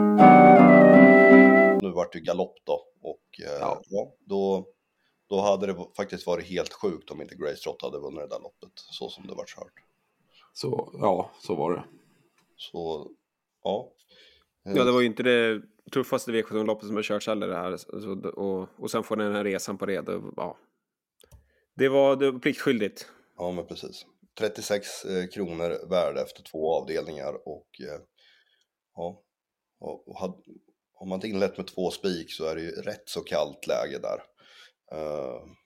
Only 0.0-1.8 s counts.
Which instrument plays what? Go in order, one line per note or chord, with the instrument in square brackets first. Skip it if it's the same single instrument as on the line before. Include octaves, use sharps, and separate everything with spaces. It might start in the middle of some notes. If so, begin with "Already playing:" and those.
Already playing: [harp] G#3 D#4
[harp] D#3 F#3 B3 D4 G4 [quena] F#5
[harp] D#3 F#3 B3 D4 G4 [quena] F5
[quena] E5
D#5
[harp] G3 C4 E4 [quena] E5
[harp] G3 C4 E4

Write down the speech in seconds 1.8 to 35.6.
Nu vart det galopp då. Och eh, Ja. ja. då, då hade det faktiskt varit helt sjukt om inte Grace Trott hade vunnit det där loppet. Så som det var kört. Så ja, så var det. Så, ja. Ja, det var ju inte det tuffaste V75-loppet som har körts heller det här. Alltså, och, och sen får den här resan på red. och, Ja. Det var, det var pliktskyldigt. Ja, men precis. 36 eh, kronor värde efter två avdelningar och eh, ja, och, och hade, har man inte inlett med två spik så är det ju rätt så kallt läge där. Eh,